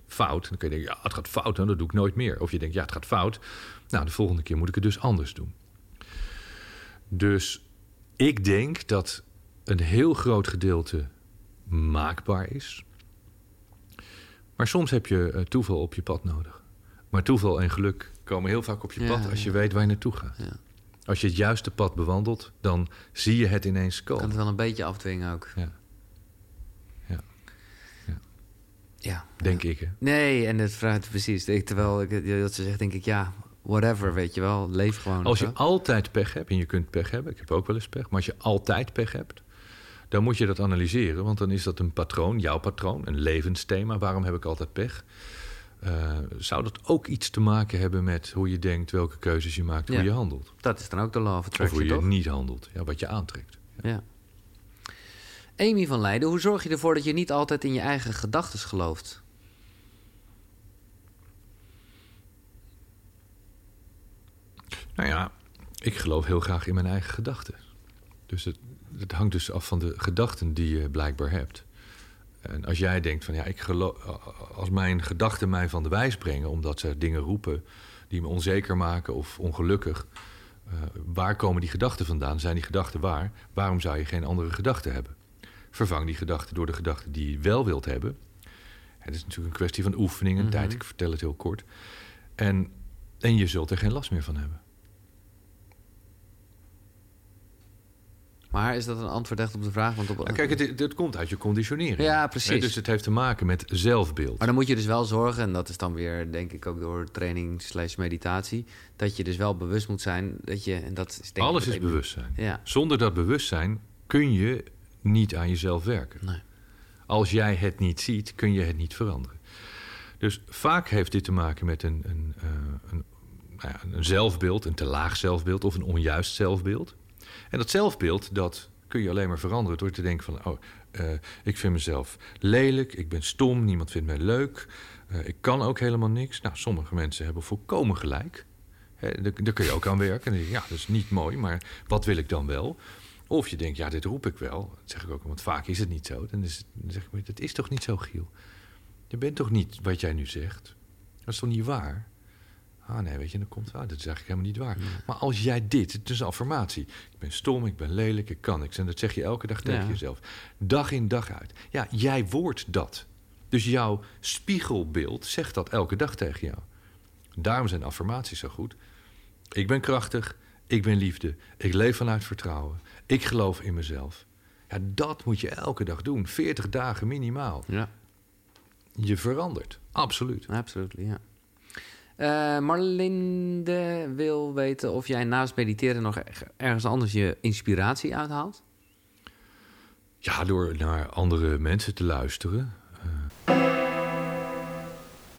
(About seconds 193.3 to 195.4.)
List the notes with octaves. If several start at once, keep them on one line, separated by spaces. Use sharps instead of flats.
E3 B3 C4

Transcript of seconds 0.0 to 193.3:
fout. Dan kun je denken, ja, het gaat fout, dan dat doe ik nooit meer. Of je denkt, ja, het gaat fout. Nou, de volgende keer moet ik het dus anders doen. Dus ik denk dat een heel groot gedeelte maakbaar is. Maar soms heb je eh, toeval op je pad nodig. Maar toeval en geluk komen heel vaak op je Ja, pad als je ja. weet waar je naartoe gaat. Ja. Als je het juiste pad bewandelt, dan zie je het ineens Kan komen. het wel een beetje afdwingen ook. Ja, Ja. denk ik. Hè? Nee, en het vraagt precies. Ik, terwijl ik dat ze zegt, denk ik, ja, whatever, weet je wel. Leef gewoon. Als of je zo. altijd pech hebt, en je kunt pech hebben, ik heb ook wel eens pech, maar als je altijd pech hebt, dan moet je dat analyseren, want dan is dat een patroon, jouw patroon, een levensthema. Waarom heb ik altijd pech? Eh, zou dat ook iets te maken hebben met hoe je denkt, welke keuzes je maakt, Ja. hoe je handelt? Dat is dan ook de law of Of attraction, hoe je toch? niet handelt, ja, wat je aantrekt. Ja. Amy van Leiden, hoe zorg je ervoor dat je niet altijd in je eigen gedachten gelooft? Nou ja, ik geloof heel graag in mijn eigen gedachten. Dus het, het hangt dus af van de gedachten die je blijkbaar hebt. En als jij denkt van ja, ik geloof, als mijn gedachten mij van de wijs brengen, omdat ze dingen roepen die me onzeker maken of ongelukkig, eh, waar komen die gedachten vandaan? Zijn die gedachten waar? Waarom zou je geen andere gedachten hebben? Vervang die gedachten door de gedachten die je wel wilt hebben. Het is natuurlijk een kwestie van oefening en Mhm. tijd. Ik vertel het heel kort. En, en je zult er geen last meer van hebben. Maar is dat een antwoord echt op de vraag? Want op, Nou, kijk, het, het komt uit je conditionering. Ja, precies. Dus het heeft te maken met zelfbeeld. Maar dan moet je dus wel zorgen, en dat is dan weer, denk ik, ook door training slash meditatie, dat je dus wel bewust moet zijn dat je, en dat is denk Alles is bewustzijn. Ja, Zonder dat bewustzijn kun je niet aan jezelf werken. nee. Als jij het niet ziet, kun je het niet veranderen. Dus vaak heeft dit te maken met een, een, eh, een, nou een zelfbeeld, een te laag zelfbeeld of een onjuist zelfbeeld. En dat zelfbeeld, dat kun je alleen maar veranderen door te denken van... oh, eh, ik vind mezelf lelijk, ik ben stom, niemand vindt mij leuk... eh, ik kan ook helemaal niks. Nou, sommige mensen hebben volkomen gelijk. Daar, daar kun je ook aan werken. En dan denk je, ja, dat is niet mooi, maar wat wil ik dan wel? Of je denkt, ja, dit roep ik wel. Dat zeg ik ook, want vaak is het niet zo. Dan, is het, dan zeg ik, maar, dat is toch niet zo, Giel? Je bent toch niet wat jij nu zegt? Dat is toch niet waar? Ah, nee, weet je, dan komt ah, dat is eigenlijk helemaal niet waar. Maar als jij dit, het is een affirmatie. Ik ben stom, ik ben lelijk, ik kan niks. En dat zeg je elke dag tegen Ja. jezelf. Dag in, dag uit. Ja, jij wordt dat. Dus jouw spiegelbeeld zegt dat elke dag tegen jou. Daarom zijn affirmaties zo goed. Ik ben krachtig, ik ben liefde, ik leef vanuit vertrouwen, ik geloof in mezelf. Ja, dat moet je elke dag doen, 40 dagen minimaal. Ja, Je verandert, absoluut. absoluut, ja. Eh, Marlinde wil weten of jij naast mediteren nog er- ergens anders je inspiratie uithaalt. Ja, door naar andere mensen te luisteren eh,